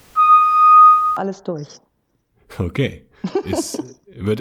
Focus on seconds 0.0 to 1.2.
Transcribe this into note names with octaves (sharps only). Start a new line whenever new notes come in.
D#6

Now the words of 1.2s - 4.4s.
alles durch. Okay. Es wird